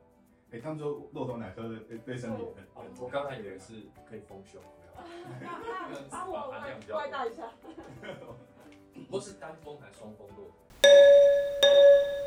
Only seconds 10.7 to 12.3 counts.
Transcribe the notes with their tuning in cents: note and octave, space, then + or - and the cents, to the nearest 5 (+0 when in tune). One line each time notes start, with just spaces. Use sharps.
C#5 +35
C#5 +30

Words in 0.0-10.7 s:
哎，他们说骆驼奶喝的对对身体很哦很。我刚才以为是可以丰胸，没有，那那帮我外外带一下。不是单峰还是双峰骆驼？